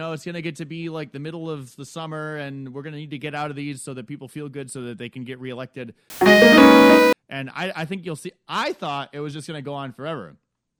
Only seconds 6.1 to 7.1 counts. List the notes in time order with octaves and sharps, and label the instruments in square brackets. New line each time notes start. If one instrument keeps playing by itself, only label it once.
[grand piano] F#3
[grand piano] G#3 [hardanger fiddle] D#5
[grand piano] A#3
D#4
[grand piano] C#4 [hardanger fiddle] B4
[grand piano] D#4